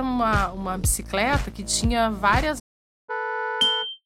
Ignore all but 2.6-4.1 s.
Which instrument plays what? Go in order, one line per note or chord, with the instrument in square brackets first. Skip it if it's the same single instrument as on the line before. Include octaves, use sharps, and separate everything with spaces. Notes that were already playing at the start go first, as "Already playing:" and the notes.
[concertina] A4 B4
[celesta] G7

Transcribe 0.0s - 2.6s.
uma, uma bicicleta que tinha várias